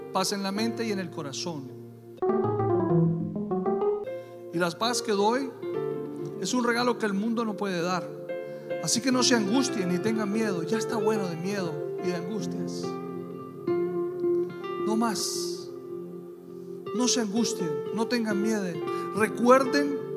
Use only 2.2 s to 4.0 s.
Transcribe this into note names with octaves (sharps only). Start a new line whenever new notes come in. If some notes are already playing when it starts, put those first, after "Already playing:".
F#4
A3 G4
A2 G#4
A2 G4
F4
F#3
E4
E3 F4
G#2
G#2
G#3
F#3 F#4
A3 G4
G#4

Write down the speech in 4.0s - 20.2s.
Y la paz que doy es un regalo que el mundo no puede dar. Así que no se angustien ni tengan miedo. Ya está bueno de miedo y de angustias. No más. No se angustien, no tengan miedo. Recuerden